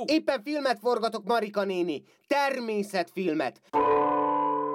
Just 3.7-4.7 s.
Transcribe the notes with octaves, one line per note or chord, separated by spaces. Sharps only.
D3 A4 B4 C5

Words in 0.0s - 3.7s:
Éppen filmet forgatok, Marika néni. Természetfilmet.